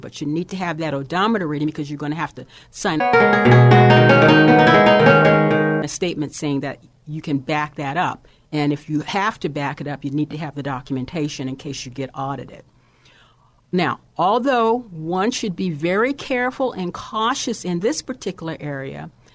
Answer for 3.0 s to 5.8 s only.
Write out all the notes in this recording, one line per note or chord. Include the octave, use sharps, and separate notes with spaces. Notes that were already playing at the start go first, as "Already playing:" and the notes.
Already playing: B3 C#5
A#4
G#3
G#4
B2
G#4
G#3 F#4
D#4
D#3
C#4
D#3
D#4
B3
D#4
E4
G#3
D#4
D#3
C#4
G#3 C#4
D#3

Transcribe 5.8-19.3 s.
a statement saying that you can back that up. And if you have to back it up, you need to have the documentation in case you get audited. Now, although one should be very careful and cautious in this particular area,